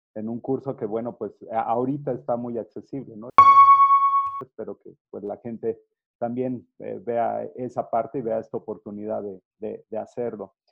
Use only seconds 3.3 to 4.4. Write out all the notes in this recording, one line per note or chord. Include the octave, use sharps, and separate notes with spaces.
C#6